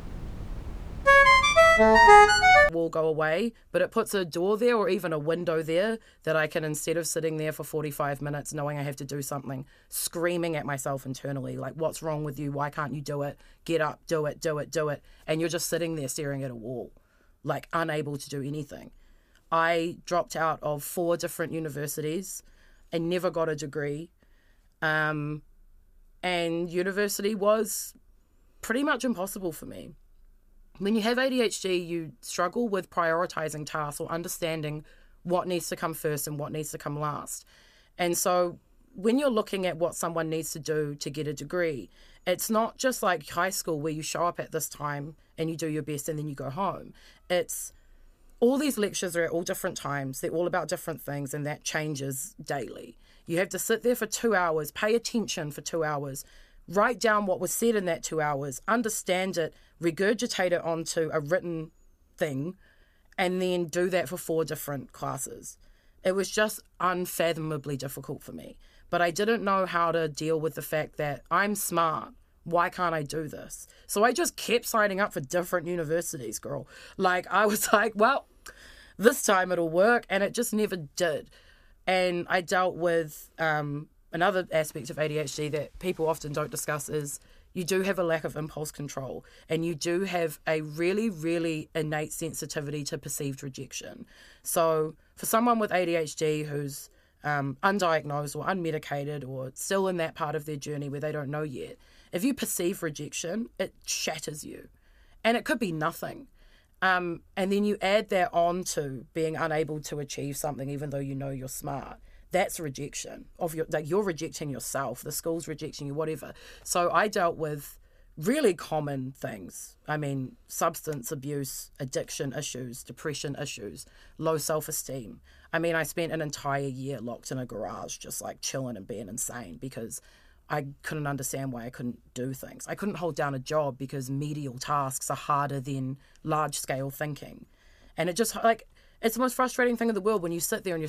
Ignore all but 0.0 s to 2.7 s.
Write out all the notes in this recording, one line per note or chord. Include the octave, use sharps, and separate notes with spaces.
C#5
C6
D6
E5
A3
A#5
G#4
F#6
F#5
D5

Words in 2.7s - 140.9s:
wall go away, but it puts a door there or even a window there that I can, instead of sitting there for 45 minutes knowing I have to do something, screaming at myself internally, like, what's wrong with you? Why can't you do it? Get up, do it, do it, do it. And you're just sitting there staring at a wall, like unable to do anything. I dropped out of four different universities and never got a degree. Um, and university was pretty much impossible for me when you have ADHD, you struggle with prioritizing tasks or understanding what needs to come first and what needs to come last. And so when you're looking at what someone needs to do to get a degree, it's not just like high school where you show up at this time and you do your best and then you go home. It's all these lectures are at all different times. They're all about different things, and that changes daily. You have to sit there for two hours, pay attention for two hours, write down what was said in that two hours, understand it, regurgitate it onto a written thing, and then do that for four different classes. It was just unfathomably difficult for me. But I didn't know how to deal with the fact that I'm smart. Why can't I do this? So I just kept signing up for different universities, girl. Like, I was like, well, this time it'll work. And it just never did. And I dealt with um, another aspect of ADHD that people often don't discuss is you do have a lack of impulse control and you do have a really, really innate sensitivity to perceived rejection. So, for someone with ADHD who's um, undiagnosed or unmedicated or still in that part of their journey where they don't know yet, if you perceive rejection, it shatters you. And it could be nothing. Um, and then you add that on to being unable to achieve something even though you know you're smart that's rejection of your like you're rejecting yourself the school's rejecting you whatever so i dealt with really common things i mean substance abuse addiction issues depression issues low self-esteem i mean i spent an entire year locked in a garage just like chilling and being insane because I couldn't understand why I couldn't do things. I couldn't hold down a job because medial tasks are harder than large scale thinking. And it just like it's the most frustrating thing in the world when you sit there and you're